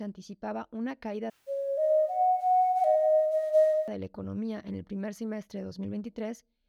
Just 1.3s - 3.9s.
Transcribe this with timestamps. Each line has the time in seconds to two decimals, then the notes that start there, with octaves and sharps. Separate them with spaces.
1.48 C#5
1.77 D#5
2.08 F#5
2.40 F#5
2.75 F#5
2.84 D#5
3.31 D#5
3.53 D#5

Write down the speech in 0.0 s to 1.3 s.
anticipaba una caída